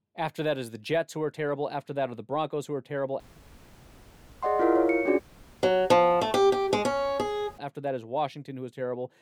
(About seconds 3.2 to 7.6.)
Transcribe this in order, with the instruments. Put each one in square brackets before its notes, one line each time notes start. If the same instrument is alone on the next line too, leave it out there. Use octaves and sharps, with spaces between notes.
[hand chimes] G#4 D5 D#5 F#5 C6
E4 F4 A#4 F5
C#5
C#7
C#4 D4 F4 F#4 G#4 D5
[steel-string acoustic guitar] F#3
F3
A3
G4
G4
G#3
C#4
G#4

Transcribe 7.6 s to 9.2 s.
After that is Washington, who is terrible.